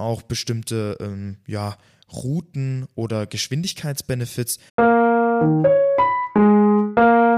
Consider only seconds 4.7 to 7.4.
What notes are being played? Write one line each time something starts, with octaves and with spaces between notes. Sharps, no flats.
A#3
D#3
C#5
B5
G#3
A#3